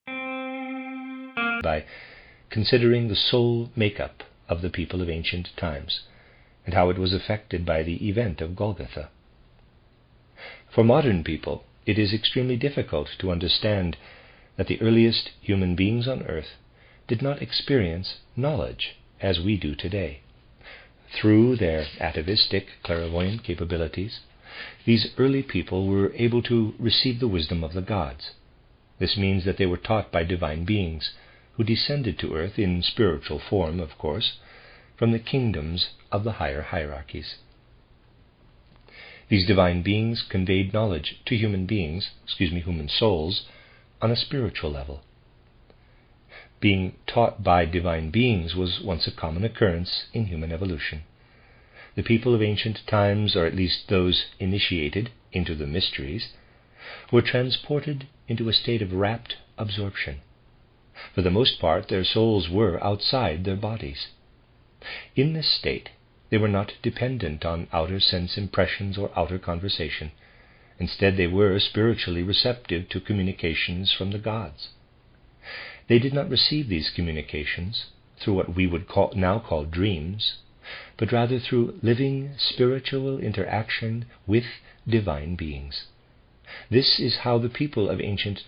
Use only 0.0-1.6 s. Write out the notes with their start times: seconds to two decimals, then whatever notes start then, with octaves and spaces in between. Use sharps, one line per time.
0.07 C4
1.37 A#3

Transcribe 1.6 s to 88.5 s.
by considering the soul makeup of the people of ancient times and how it was affected by the event of Golgotha. For modern people, it is extremely difficult to understand that the earliest human beings on earth did not experience knowledge as we do today. Through their atavistic clairvoyant capabilities, these early people were able to receive the wisdom of the gods. This means that they were taught by divine beings who descended to earth in spiritual form, of course, from the kingdoms of the higher hierarchies. These divine beings conveyed knowledge to human beings, excuse me, human souls, on a spiritual level. Being taught by divine beings was once a common occurrence in human evolution. The people of ancient times, or at least those initiated into the mysteries, were transported into a state of rapt absorption. For the most part, their souls were outside their bodies. In this state, they were not dependent on outer sense impressions or outer conversation. Instead, they were spiritually receptive to communications from the gods. They did not receive these communications through what we would call, now call dreams, but rather through living spiritual interaction with divine beings. This is how the people of ancient